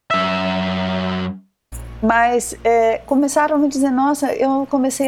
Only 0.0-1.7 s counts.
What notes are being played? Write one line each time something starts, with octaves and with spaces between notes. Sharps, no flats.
F#2 E5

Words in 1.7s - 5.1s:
Mas é, começaram a me dizer: nossa, eu comecei